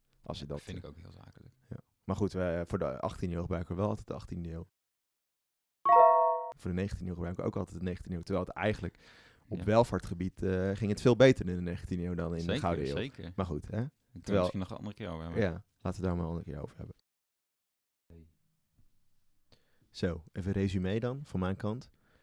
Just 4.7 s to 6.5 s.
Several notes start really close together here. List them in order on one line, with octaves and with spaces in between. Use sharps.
C#6 F5 A#5 B4 E5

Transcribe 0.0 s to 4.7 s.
Als je dat, Dat vind ik ook heel zakelijk. Maar goed, wij, voor de 18e eeuw gebruiken we wel altijd de 18e eeuw.